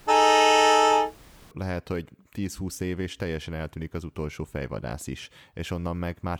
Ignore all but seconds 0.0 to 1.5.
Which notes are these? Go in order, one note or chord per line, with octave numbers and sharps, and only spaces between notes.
D#4 G#4 A4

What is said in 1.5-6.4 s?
lehet, hogy 10-20 év, és teljesen eltűnik az utolsó fejvadász is, és onnan meg már